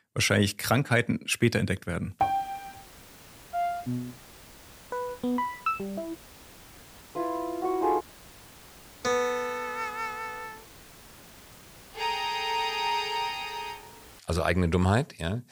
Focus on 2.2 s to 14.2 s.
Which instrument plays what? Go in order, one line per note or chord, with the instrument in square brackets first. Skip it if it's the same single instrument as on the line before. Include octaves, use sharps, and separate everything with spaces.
[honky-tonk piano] G5
[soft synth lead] F5
B2
[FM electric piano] B4
B3
B5
E6
G3
E4
[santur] E4 F4 B4
F#4 C#6
D#4 F4 G#4 A4
[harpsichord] B3 [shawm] A4
[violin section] G#4 A4 G5 A#5 D#6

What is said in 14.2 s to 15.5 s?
Also eigene Dummheit, ja?